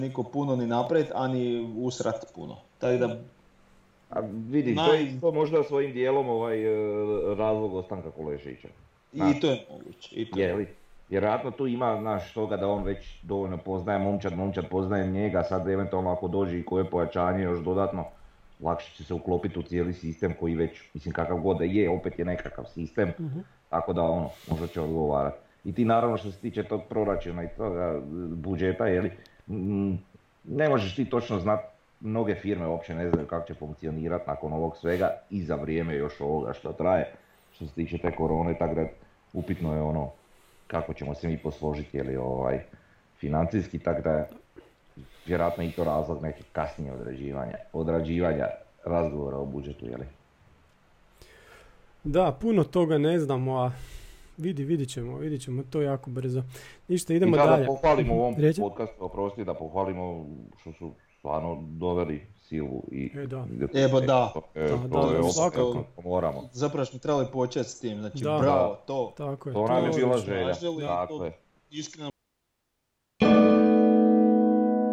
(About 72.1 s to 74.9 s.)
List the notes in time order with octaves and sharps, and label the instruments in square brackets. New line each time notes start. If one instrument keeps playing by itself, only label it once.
[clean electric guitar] A3 B3 D#4 D5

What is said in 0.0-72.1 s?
niko puno ni napraviti, ani usrat puno. Tako da a vidi, to je to možda svojim dijelom ovaj e, razlog ostanka Kolešića. I to je moguće. I to je. Vjerojatno tu ima naš toga da on već dovoljno poznaje momčad, momčad poznaje njega, sad eventualno ako dođe i koje pojačanje još dodatno, lakše će se uklopiti u cijeli sistem koji već, mislim kakav god da je, opet je nekakav sistem, uh tako da ono, možda će odgovarati. I ti naravno što se tiče tog proračuna i toga budžeta, jeli, ne možeš ti točno znati mnoge firme uopće ne znaju kako će funkcionirati nakon ovog svega i za vrijeme još ovoga što traje što se tiče te korone, tako da upitno je ono kako ćemo se mi posložiti ili ovaj, financijski, tako da je vjerojatno i to razlog nekih kasnije određivanja, odrađivanja razgovora o budžetu, jeli? Da, puno toga ne znamo, a vidi, vidit ćemo, vidit ćemo to jako brzo. Ništa, idemo I dalje. da pohvalimo u ovom podcastu, oprosti, da pohvalimo što su stvarno doveli silu i... E, da. Evo da. E, da, to je svakako. moramo. Zapravo smo trebali početi s tim, znači da, bravo, to. Tako je. To nam je bila želja, tako je. iskreno